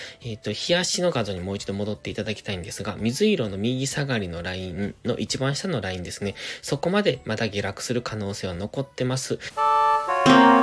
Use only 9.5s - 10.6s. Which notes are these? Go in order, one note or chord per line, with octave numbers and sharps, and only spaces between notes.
A4 D5 A5
F4 F#4 C#5
A#3 C4